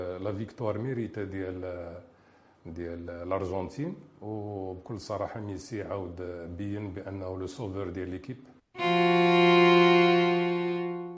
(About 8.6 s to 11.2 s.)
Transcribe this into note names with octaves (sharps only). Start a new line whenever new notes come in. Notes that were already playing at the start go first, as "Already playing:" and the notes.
F3 F4 F#4